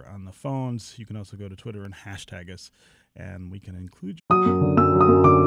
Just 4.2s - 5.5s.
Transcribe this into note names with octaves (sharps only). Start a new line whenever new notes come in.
F#3 D#6
F#2
D3
F#2 E6
F#3
D#6
F#2
D3 D6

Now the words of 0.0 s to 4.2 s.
on the phones. You can also go to Twitter and hashtag us, and we can include